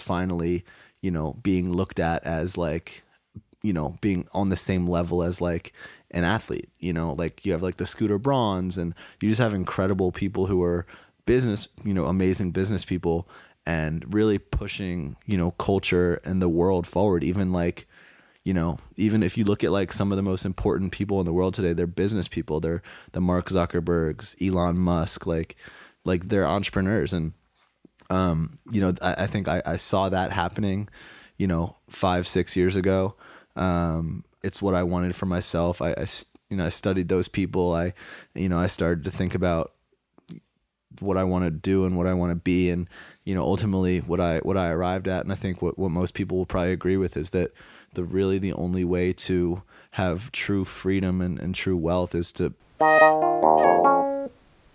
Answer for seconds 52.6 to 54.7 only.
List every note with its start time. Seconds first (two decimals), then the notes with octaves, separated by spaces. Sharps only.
52.80 D#3 D#5
53.01 D#3
53.22 F4
53.43 D#2
53.58 D#5
53.64 F2 C#5
53.84 C#4